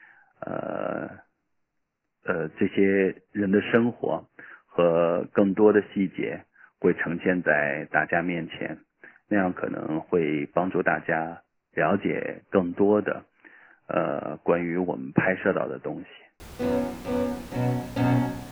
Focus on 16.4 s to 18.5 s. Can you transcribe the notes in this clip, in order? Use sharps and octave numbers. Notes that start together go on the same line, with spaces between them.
F#2 E3 B3
F#2 E3 B3
B2 F#3 C#4
B2 F#3 C#4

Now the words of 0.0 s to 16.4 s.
呃，呃，这些人的生活和更多的细节会呈现在大家面前，那样可能会帮助大家了解更多的，呃，关于我们拍摄到的东西。